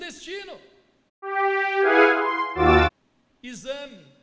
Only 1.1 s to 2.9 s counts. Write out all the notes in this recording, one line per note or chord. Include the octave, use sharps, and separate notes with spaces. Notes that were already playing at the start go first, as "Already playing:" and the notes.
G4
E4 G#4 B4 F5 F#5 G#5
C6
D#2 F4 F#4 D6 E6 A6